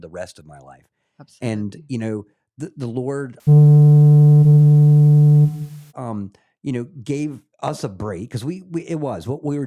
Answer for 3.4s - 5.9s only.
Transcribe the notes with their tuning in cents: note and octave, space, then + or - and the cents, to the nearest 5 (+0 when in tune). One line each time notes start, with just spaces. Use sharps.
D3 +15
D3 +15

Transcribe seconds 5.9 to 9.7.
um you know gave us a break because we, we it was what we were